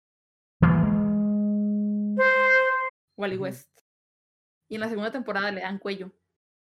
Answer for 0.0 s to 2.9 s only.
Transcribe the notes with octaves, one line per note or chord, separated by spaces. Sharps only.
E3 F#3 A#3
G#3
C5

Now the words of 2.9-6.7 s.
Wally Ujú. West. Y en la segunda temporada le dan cuello.